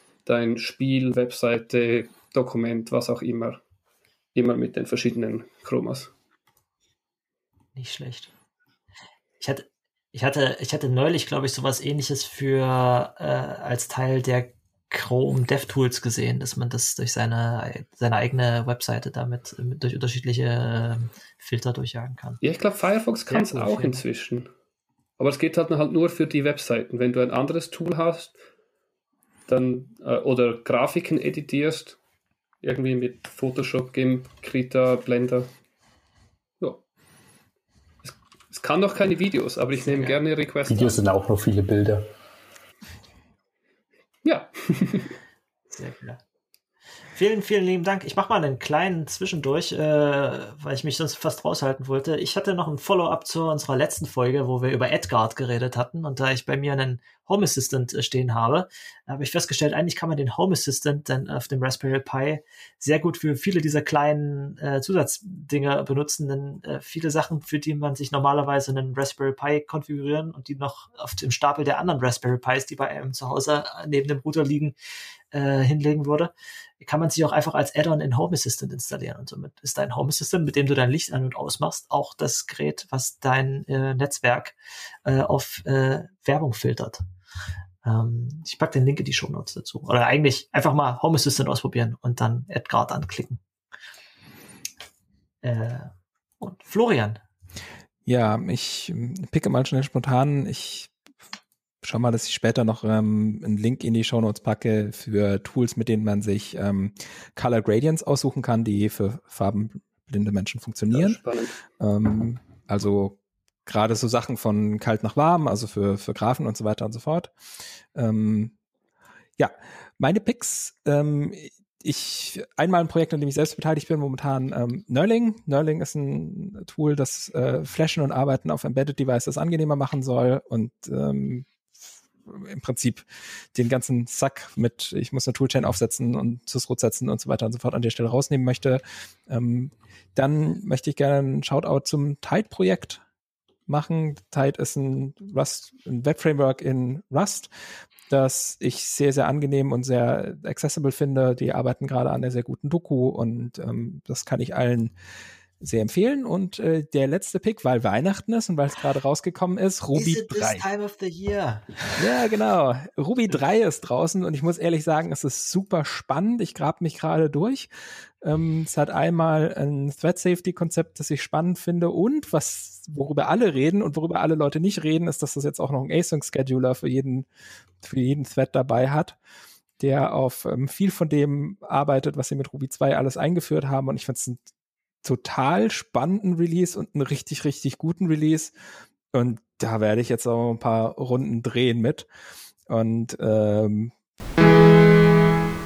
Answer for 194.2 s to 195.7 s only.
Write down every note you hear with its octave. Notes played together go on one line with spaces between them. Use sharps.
E3 G#3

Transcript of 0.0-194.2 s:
dein Spiel, Webseite, Dokument, was auch immer, immer mit den verschiedenen Chromas. Nicht schlecht. Ich hatte, ich hatte, ich hatte neulich, glaube ich, sowas ähnliches für äh, als Teil der Chrome DevTools gesehen, dass man das durch seine, seine eigene Webseite damit mit, durch unterschiedliche äh, Filter durchjagen kann. Ja, ich glaube, Firefox kann es auch inzwischen. Aber es geht halt, halt nur für die Webseiten. Wenn du ein anderes Tool hast, dann äh, oder Grafiken editierst, irgendwie mit Photoshop, GIMP, Krita, Blender. Ja. Es, es kann noch keine Videos, aber ich nehme geil. gerne Requests. Videos an. sind auch nur viele Bilder. Ja. Sehr cool. Vielen, vielen lieben Dank. Ich mache mal einen kleinen Zwischendurch, äh, weil ich mich sonst fast raushalten wollte. Ich hatte noch ein Follow-up zu unserer letzten Folge, wo wir über Edgard geredet hatten. Und da ich bei mir einen Home Assistant äh, stehen habe, habe ich festgestellt, eigentlich kann man den Home Assistant dann auf dem Raspberry Pi sehr gut für viele dieser kleinen äh, Zusatzdinge benutzen. Denn äh, viele Sachen, für die man sich normalerweise einen Raspberry Pi konfigurieren und die noch auf dem Stapel der anderen Raspberry Pis, die bei einem zu Hause neben dem Router liegen, äh, hinlegen würde, kann man sich auch einfach als Add-on in Home Assistant installieren. Und somit ist dein Home Assistant, mit dem du dein Licht an- und ausmachst, auch das Gerät, was dein äh, Netzwerk äh, auf äh, Werbung filtert. Ähm, ich pack den Link in die Show Notes dazu. Oder eigentlich einfach mal Home Assistant ausprobieren und dann Edgard anklicken. Äh, und Florian, Ja, ich ähm, picke mal schnell spontan. Ich schau mal, dass ich später noch ähm, einen Link in die Shownotes packe für Tools, mit denen man sich ähm, Color Gradients aussuchen kann, die für farbenblinde Menschen funktionieren. Ähm, also gerade so Sachen von kalt nach warm, also für, für Graphen und so weiter und so fort. Ähm, ja, meine Picks, ähm, ich einmal ein Projekt, an dem ich selbst beteiligt bin, momentan ähm, Nerling. Nerling ist ein Tool, das äh, Flashen und Arbeiten auf Embedded Devices angenehmer machen soll und ähm, im Prinzip den ganzen Sack mit, ich muss eine Toolchain aufsetzen und Sysroot setzen und so weiter und so fort an der Stelle rausnehmen möchte. Ähm, dann möchte ich gerne einen Shoutout zum Tide-Projekt machen. Tide ist ein Rust, ein Web-Framework in Rust, das ich sehr, sehr angenehm und sehr accessible finde. Die arbeiten gerade an einer sehr guten Doku und ähm, das kann ich allen sehr empfehlen. Und äh, der letzte Pick, weil Weihnachten ist und weil es gerade rausgekommen ist, Ruby is it 3. this time of the year? Ja, genau. Ruby 3 ist draußen und ich muss ehrlich sagen, es ist super spannend. Ich grab mich gerade durch. Ähm, es hat einmal ein Thread Safety Konzept, das ich spannend finde und was, worüber alle reden und worüber alle Leute nicht reden, ist, dass das jetzt auch noch einen Async Scheduler für jeden, für jeden Thread dabei hat, der auf ähm, viel von dem arbeitet, was sie mit Ruby 2 alles eingeführt haben und ich finde es ein total spannenden Release und einen richtig, richtig guten Release. Und da werde ich jetzt auch ein paar Runden drehen mit. Und ähm,